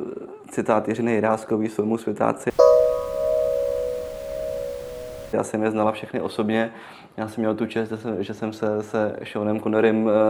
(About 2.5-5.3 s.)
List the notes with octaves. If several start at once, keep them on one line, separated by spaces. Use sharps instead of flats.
B4 C#5 D#5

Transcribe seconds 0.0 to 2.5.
citát Jiřiny Jiráskový z filmu Světáci.